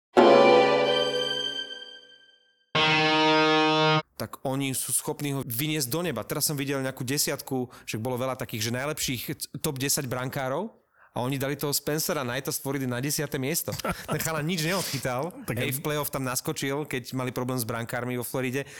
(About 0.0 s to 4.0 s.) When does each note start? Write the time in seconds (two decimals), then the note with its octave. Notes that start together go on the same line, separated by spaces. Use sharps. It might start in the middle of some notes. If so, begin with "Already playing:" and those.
0.17 C#3 A3 F4 G4 B4 D5
0.88 G6
2.75 D#3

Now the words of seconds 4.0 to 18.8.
tak oni sú schopní ho vyniesť do neba. Teraz som videl nejakú desiatku, že bolo veľa takých, že najlepších top 10 brankárov a oni dali toho Spencera Knighta z Floridy na 10. miesto. Ten chala nič neodchytal. Tak ja- v play-off tam naskočil, keď mali problém s brankármi vo Floride.